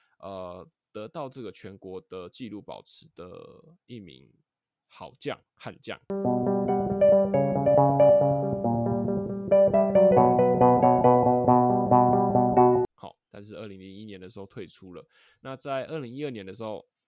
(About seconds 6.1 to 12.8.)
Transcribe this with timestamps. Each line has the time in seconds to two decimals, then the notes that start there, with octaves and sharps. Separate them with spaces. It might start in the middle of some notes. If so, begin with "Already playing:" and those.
Already playing: G3
6.25 B2
6.47 G3
6.68 G3 F#5
6.90 G3
7.01 D5
7.12 G3
7.34 C#3 C#5
7.56 C#3
7.66 D5
7.78 C#3
7.99 G3 D5
8.21 C#3
8.43 G3
8.64 A#2
8.86 G3
9.08 G3
9.30 G3
9.51 G3 D5
9.74 G3 E5
9.95 F#3 D5
10.12 B4
10.17 B2 C#5
10.39 F#3 B4
10.61 B2 B4
10.83 B2 C#5
11.04 B2 B4
11.26 B2
11.48 B2
11.70 G3
11.91 B2
12.13 G3
12.35 B2
12.57 B2 F#4